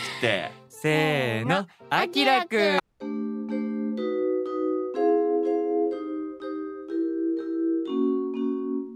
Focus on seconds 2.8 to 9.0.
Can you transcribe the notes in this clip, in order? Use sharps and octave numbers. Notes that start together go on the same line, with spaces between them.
A3 D4 G4 C5
A3 D4 G4 C5
D#4 F#4 B4
D#4 F#4 B4
C4 E4 G#4 C5 F5
C4 E4 G#4 C5 F5
D#4 G4 C5
D#4 G4 C5
E4 G4 A#4
E4 G4 A#4
A#3 C#4 F#4
A#3 C#4 F#4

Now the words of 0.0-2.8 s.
って。せーの。あきらくん。